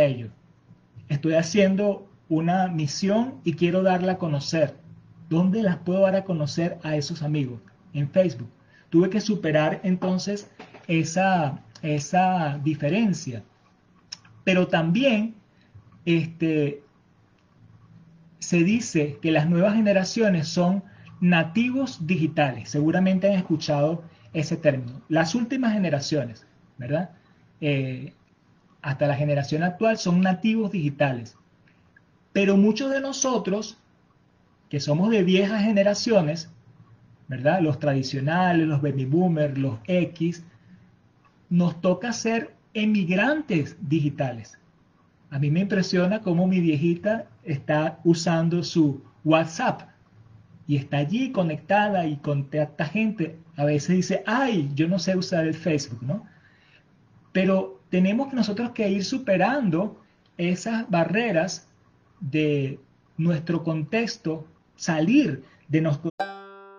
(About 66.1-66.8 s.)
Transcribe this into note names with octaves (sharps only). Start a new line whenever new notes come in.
G3 G5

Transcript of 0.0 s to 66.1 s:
ellos. Estoy haciendo una misión y quiero darla a conocer. ¿Dónde las puedo dar a conocer a esos amigos? En Facebook. Tuve que superar entonces esa, esa diferencia. Pero también este, se dice que las nuevas generaciones son nativos digitales. Seguramente han escuchado ese término. Las últimas generaciones, ¿verdad? Eh, hasta la generación actual son nativos digitales. Pero muchos de nosotros que somos de viejas generaciones, ¿verdad? Los tradicionales, los baby boomers, los X, nos toca ser emigrantes digitales. A mí me impresiona cómo mi viejita está usando su WhatsApp y está allí conectada y contacta gente. A veces dice, ay, yo no sé usar el Facebook, ¿no? Pero tenemos nosotros que ir superando esas barreras de nuestro contexto salir de nuestro